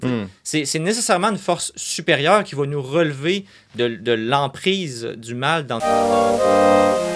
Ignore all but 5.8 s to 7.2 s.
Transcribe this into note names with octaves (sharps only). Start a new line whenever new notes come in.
G2 G3 A#3 D#5 G5
C#5 F5
G2 G3 A#3 C5 D#5
F3 G#3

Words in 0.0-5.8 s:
tu sais. Mm. C'est nécessairement une force supérieure qui va nous relever de, de l'emprise du mal dans